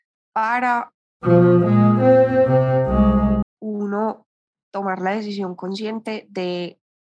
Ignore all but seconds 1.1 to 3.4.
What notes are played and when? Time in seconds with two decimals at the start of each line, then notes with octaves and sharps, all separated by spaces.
1.24 B2 F3
1.63 A#2 G#3
2.01 C4
2.45 C3 C4
2.86 C2 G#3